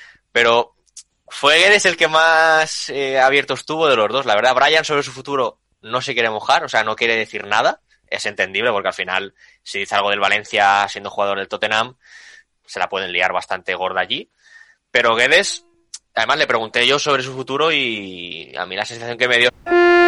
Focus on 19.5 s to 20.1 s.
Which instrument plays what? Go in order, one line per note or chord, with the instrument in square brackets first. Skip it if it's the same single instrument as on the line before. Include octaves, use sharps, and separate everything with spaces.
[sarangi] F4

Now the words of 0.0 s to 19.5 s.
Pero fue Guedes el que más eh, abierto estuvo de los dos. La verdad, Brian sobre su futuro no se quiere mojar, o sea, no quiere decir nada. Es entendible porque al final, si dice algo del Valencia siendo jugador del Tottenham, se la pueden liar bastante gorda allí. Pero Guedes, además le pregunté yo sobre su futuro y a mí la sensación que me dio